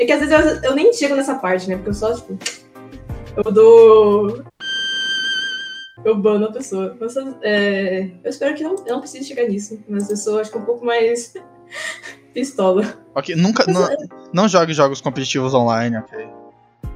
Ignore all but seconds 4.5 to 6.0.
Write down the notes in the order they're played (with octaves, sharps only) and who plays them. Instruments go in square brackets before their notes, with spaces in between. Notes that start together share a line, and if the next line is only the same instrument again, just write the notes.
[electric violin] G6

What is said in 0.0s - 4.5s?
É que às vezes eu, eu nem chego nessa parte, né? Porque eu só, tipo. Eu dou.